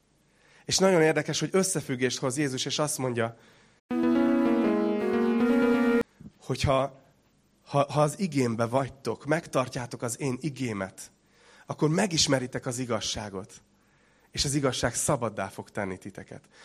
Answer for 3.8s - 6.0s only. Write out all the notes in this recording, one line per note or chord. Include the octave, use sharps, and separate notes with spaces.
B3 E4
B3
C#4
C#4
A#3
G#3
A#3 F#4
A#3
B3 A#4
C#4
B3
A#3